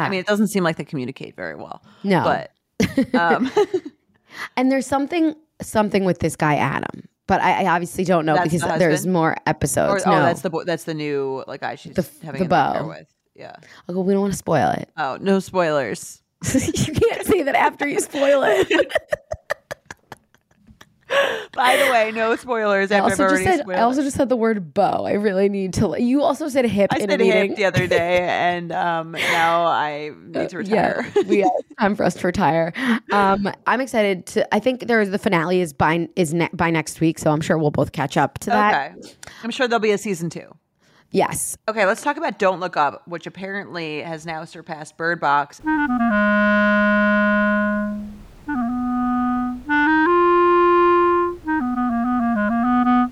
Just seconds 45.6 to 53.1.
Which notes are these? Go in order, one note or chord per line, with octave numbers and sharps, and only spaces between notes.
D#4
D4
B3
A#3
G#3
D4
B3
A#3
B3
D4
D#4
F4
D#4
B3
B3
A#3
B3
A#3
G#3
A#3
B3
B3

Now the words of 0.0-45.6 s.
I mean it doesn't seem like they communicate very well. No. But um And there's something something with this guy Adam, but I, I obviously don't know That's because the there's more or, episodes. oh that's the that's the new like guy she's The- having the an affair with. Yeah. I'll go, we don't want to spoil it. Oh, no spoilers. you can't say that after you spoil it. By the way, no spoilers I also just said. I also just said the word bow. I really need to. You also said hip I in said a meeting. hip the other day, and um, now I need to retire. Yeah, we time for us to retire. Um, I'm excited to. I think there's the finale is by is ne- by next week, so I'm sure we'll both catch up to that. okay, I'm sure there'll be a season two. Yes, Okay, let's talk about Don't Look Up, which apparently has now surpassed Bird Box